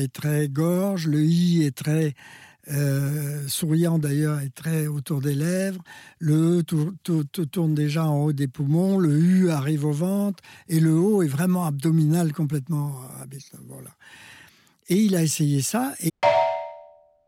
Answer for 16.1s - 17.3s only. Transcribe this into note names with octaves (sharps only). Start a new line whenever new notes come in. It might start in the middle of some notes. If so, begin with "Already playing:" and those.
D5 E5 F#5 A#5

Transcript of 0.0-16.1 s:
est très gorge, le I est très euh, souriant d'ailleurs est très autour des lèvres, le E tourne déjà en haut des poumons, le U arrive au ventre, et le O est vraiment abdominal complètement. Euh, voilà. Et il a essayé ça, et